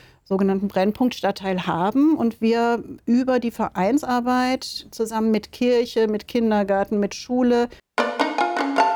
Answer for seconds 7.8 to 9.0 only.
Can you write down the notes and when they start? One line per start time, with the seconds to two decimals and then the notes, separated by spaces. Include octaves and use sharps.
7.98 A#3 B3 D5
8.20 D4 D#4
8.38 F4 G#5
8.57 C#4 D4 F#4
8.76 G3 F5 A5